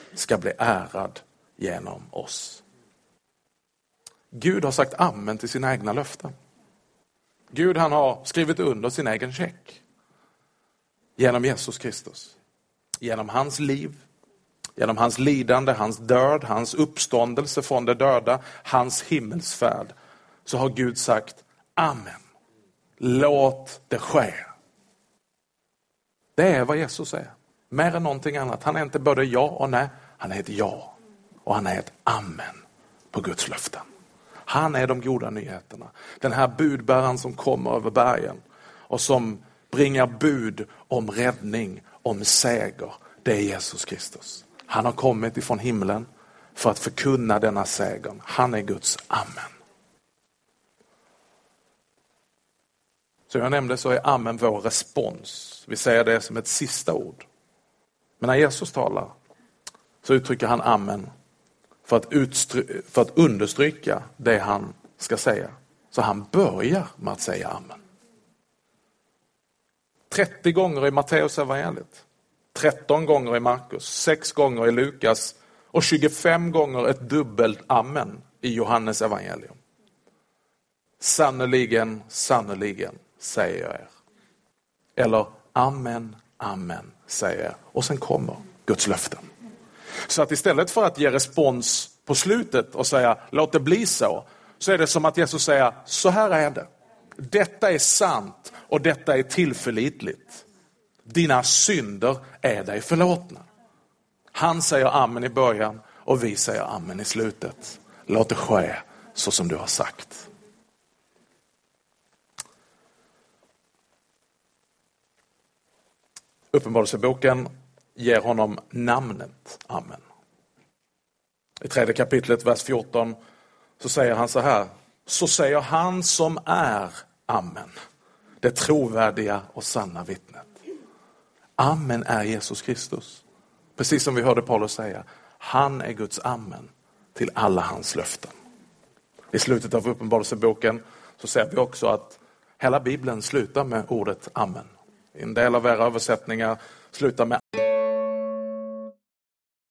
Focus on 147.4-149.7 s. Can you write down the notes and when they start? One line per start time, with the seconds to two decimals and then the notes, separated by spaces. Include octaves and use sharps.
147.53 A3 C#5